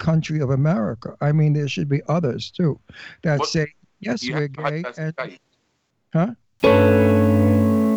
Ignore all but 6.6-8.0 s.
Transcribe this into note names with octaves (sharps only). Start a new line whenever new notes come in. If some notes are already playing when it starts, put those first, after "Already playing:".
G2 A3 C#4 A4 B4 C#5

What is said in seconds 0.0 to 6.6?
country of America. I mean, there should be others too that Well, say yes, we're have gay, and huh?